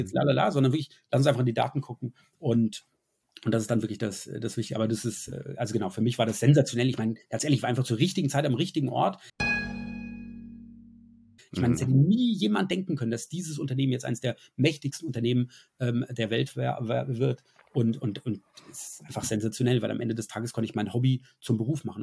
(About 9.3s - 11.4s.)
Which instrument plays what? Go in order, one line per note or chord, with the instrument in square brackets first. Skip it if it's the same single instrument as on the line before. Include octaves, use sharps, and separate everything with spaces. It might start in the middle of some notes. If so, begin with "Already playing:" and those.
[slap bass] G1 A#3 [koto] G#5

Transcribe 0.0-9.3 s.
geht's lalala, sondern wirklich, lass uns einfach in die Daten gucken und und das ist dann wirklich das, das Wichtige. Aber das ist, äh, also genau, für mich war das sensationell. Ich meine, ganz ehrlich, ich war einfach zur richtigen Zeit am richtigen Ort.